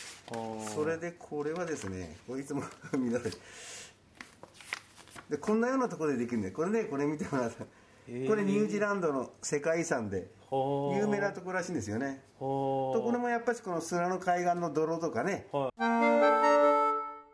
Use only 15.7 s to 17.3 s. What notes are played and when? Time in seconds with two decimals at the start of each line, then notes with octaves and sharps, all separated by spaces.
15.80 A#3 G5
16.00 D4 F5
16.21 A4 G5
16.42 D4 A#5
16.62 A4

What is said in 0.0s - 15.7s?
はあ。それでこれはですねこれいつも皆さんでこんなようなところでできるんでこれねこれ見てもらった。これニュージーランドの世界遺産ではあ。有名なところらしいんですよね。はあ。とこれもやっぱりこの砂の海岸の泥とかね